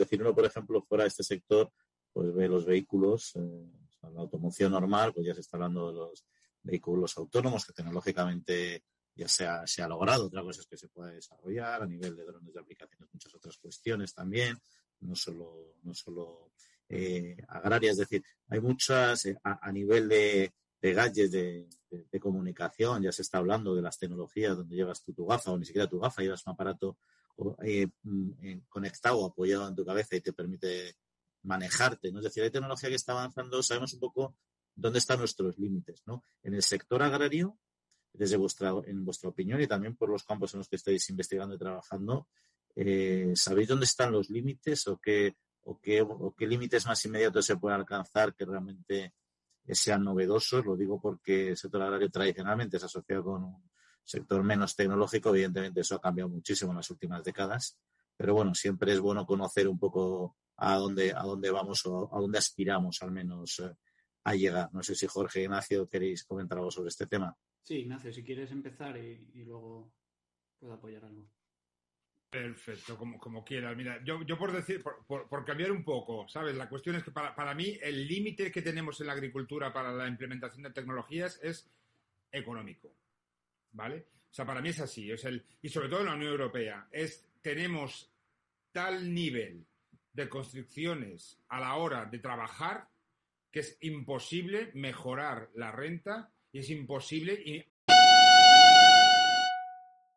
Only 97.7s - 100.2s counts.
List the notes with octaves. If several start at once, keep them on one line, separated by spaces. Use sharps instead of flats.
F#5 F#6